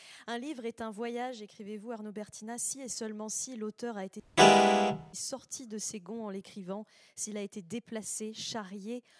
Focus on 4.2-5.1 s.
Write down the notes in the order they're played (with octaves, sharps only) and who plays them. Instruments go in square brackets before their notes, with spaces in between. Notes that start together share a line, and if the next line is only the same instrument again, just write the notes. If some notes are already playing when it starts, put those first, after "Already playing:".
[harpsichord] G3 G#3 A#3 B3 D4 E4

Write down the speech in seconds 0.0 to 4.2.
Un livre est un voyage, écrivez-vous Arnaud Bertina, si et seulement si l'auteur a été